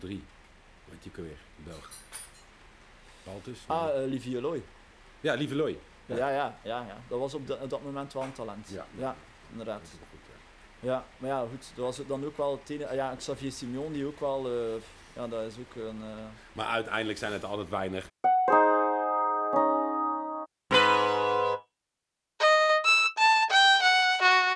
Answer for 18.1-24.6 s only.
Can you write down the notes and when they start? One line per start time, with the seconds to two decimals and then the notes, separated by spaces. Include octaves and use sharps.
18.24 F#5
18.48 D#4 G#4 C5
19.53 C#4 D#4
20.71 G#2 A#4 B4
22.40 D#5
22.85 E6
23.18 A5
23.51 G5
23.82 F#5
24.22 F#4